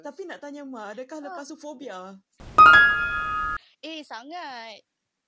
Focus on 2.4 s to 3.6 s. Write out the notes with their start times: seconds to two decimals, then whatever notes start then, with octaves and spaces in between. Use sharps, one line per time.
2.58 D#6
2.66 F6
2.73 G#6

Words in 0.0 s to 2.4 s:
Tapi nak tanya Ma, adakah lepas tu fobia?